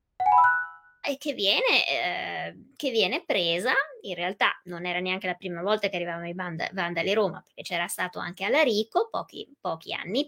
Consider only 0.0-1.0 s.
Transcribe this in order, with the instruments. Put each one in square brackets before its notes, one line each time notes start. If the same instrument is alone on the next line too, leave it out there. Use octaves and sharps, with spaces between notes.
[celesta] F#5
G#5
B5
E6
F#6